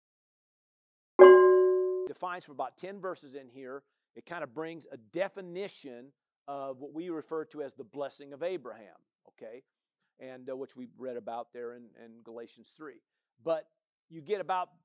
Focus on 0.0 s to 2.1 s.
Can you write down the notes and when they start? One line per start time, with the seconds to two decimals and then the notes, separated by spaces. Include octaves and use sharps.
1.19 F#4 D5 C6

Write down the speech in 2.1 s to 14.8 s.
defines for about 10 verses in here, it kind of brings a definition of what we refer to as the blessing of Abraham, okay? And uh, which we read about there in, in Galatians 3. But you get about,